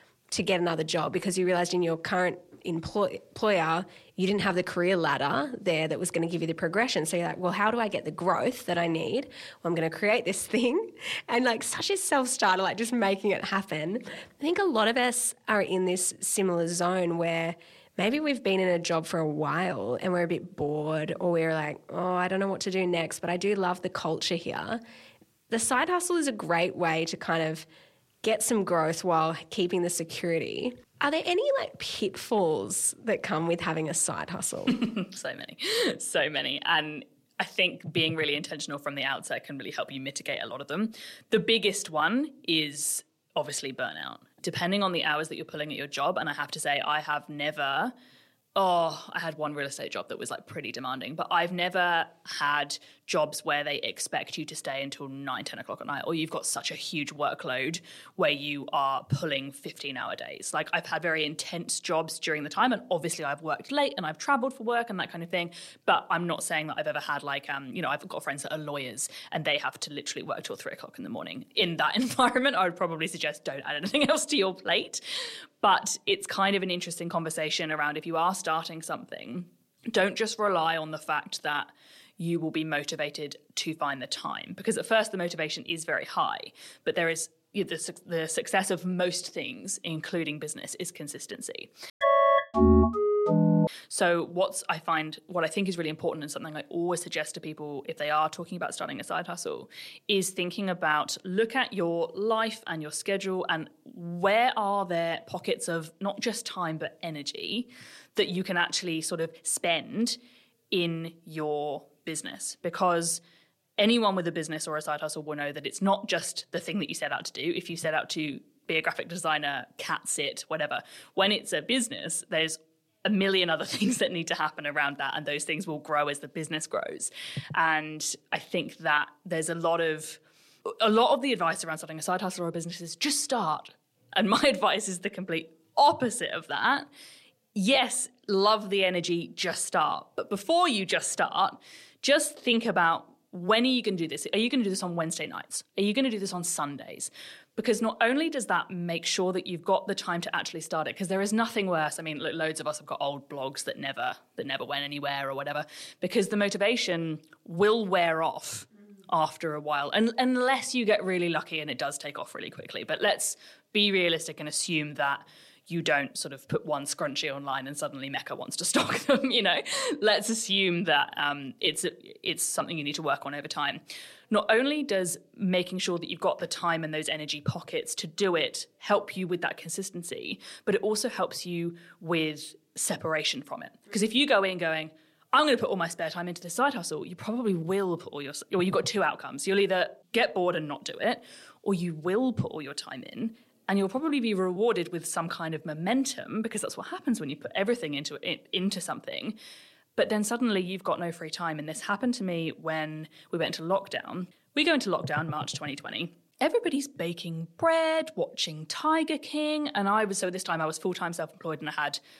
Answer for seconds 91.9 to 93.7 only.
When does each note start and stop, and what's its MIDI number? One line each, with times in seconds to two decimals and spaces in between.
92.02 92.38 73
92.02 92.38 74
92.02 92.38 76
92.02 92.38 85
92.56 92.83 39
92.56 92.83 57
92.56 92.83 61
92.56 92.83 66
92.94 93.26 68
93.28 93.63 52
93.28 93.63 56
93.28 93.63 62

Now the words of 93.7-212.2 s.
So, what's I find what I think is really important and something I always suggest to people if they are talking about starting a side hustle is thinking about look at your life and your schedule and where are there pockets of not just time but energy that you can actually sort of spend in your business because anyone with a business or a side hustle will know that it's not just the thing that you set out to do. If you set out to be a graphic designer, cat sit, whatever. When it's a business, there's a million other things that need to happen around that, and those things will grow as the business grows. And I think that there's a lot of a lot of the advice around starting a side hustle or a business is just start. And my advice is the complete opposite of that. Yes, love the energy, just start. But before you just start, just think about when are you going to do this? Are you going to do this on Wednesday nights? Are you going to do this on Sundays? because not only does that make sure that you've got the time to actually start it because there is nothing worse i mean loads of us have got old blogs that never that never went anywhere or whatever because the motivation will wear off after a while and unless you get really lucky and it does take off really quickly but let's be realistic and assume that you don't sort of put one scrunchie online and suddenly Mecca wants to stock them. You know, let's assume that um, it's it's something you need to work on over time. Not only does making sure that you've got the time and those energy pockets to do it help you with that consistency, but it also helps you with separation from it. Because if you go in going, I'm going to put all my spare time into this side hustle, you probably will put all your, or you've got two outcomes. You'll either get bored and not do it, or you will put all your time in and you'll probably be rewarded with some kind of momentum because that's what happens when you put everything into it, into something. But then suddenly you've got no free time. And this happened to me when we went into lockdown. We go into lockdown March 2020. Everybody's baking bread, watching Tiger King. And I was, so this time I was full time self employed and I had